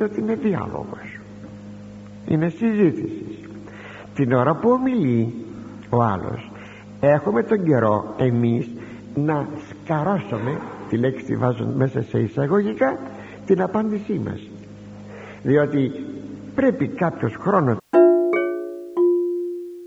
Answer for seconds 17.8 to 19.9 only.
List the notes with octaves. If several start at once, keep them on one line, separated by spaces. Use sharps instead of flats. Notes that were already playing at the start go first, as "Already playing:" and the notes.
D4 F4 B4 E5
G#4 C#5
F4